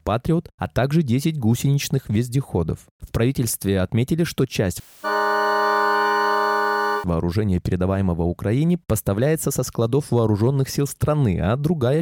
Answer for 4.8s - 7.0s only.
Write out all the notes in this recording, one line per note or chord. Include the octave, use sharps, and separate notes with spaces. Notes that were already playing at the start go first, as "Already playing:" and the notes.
G#3 D#4 D5 F#6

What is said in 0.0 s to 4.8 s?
«Патриот», а также 10 гусеничных вездеходов. В правительстве отметили, что часть